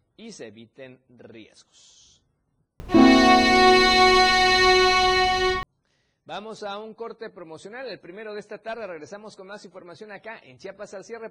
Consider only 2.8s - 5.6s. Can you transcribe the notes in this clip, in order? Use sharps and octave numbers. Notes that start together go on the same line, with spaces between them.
A#3 C4 E4 F#4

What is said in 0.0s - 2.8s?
y se eviten riesgos.